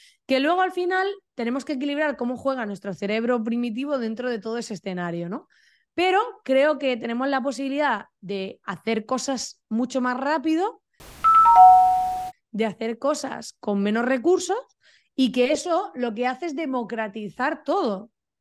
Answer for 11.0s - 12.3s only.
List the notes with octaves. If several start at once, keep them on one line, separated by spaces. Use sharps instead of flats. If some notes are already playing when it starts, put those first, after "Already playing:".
E6
E6
A#5
F#5